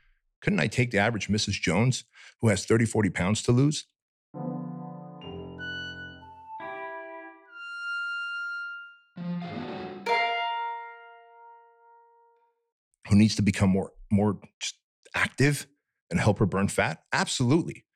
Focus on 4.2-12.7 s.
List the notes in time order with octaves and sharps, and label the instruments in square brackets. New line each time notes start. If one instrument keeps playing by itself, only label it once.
[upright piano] D3 F3 B3
F1 F7
[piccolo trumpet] F#6
[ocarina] A5
[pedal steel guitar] E4 G4 [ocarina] B5
[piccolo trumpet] F6
[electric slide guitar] F3
G#2 E3 F4 G#4 F5
B3 D4 E4 F#4
G3 D4 F4 F#4 A4 C#5
[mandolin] A#4 F5